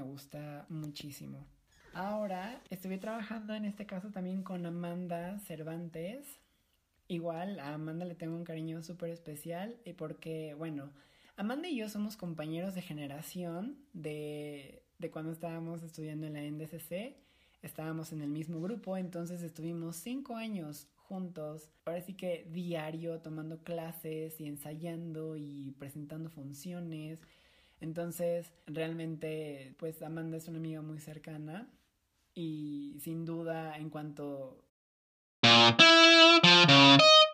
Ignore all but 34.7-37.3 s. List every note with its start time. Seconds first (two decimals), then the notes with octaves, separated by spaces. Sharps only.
35.44 A#2
35.80 E4
36.44 F3
36.68 C#3
36.99 D#5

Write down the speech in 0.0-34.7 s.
gusta muchísimo. Ahora estuve trabajando en este caso también con Amanda Cervantes. Igual a Amanda le tengo un cariño súper especial y porque, bueno, Amanda y yo somos compañeros de generación de, de cuando estábamos estudiando en la NDCC estábamos en el mismo grupo, entonces estuvimos cinco años juntos, ahora sí que diario tomando clases y ensayando y presentando funciones. Entonces, realmente, pues Amanda es una amiga muy cercana y sin duda en cuanto